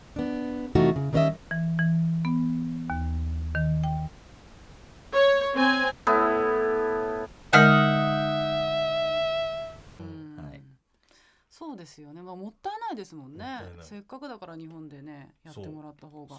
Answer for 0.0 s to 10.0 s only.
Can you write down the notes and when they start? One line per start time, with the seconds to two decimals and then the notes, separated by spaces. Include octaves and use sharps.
0.16 B3 D4
0.75 C3 E3 A3 D#4 F4 F#4
0.96 C#3
1.13 D#3 G3 C#4 B4 D#5 E5
1.51 E3
1.79 E3
2.25 B3
2.90 D#2
3.55 D#3
3.84 G5
5.12 C#5
5.55 C4 G#5
6.07 A2 B3 E4
7.53 D3 G#3 D#4 A#4 E5 F#5 F6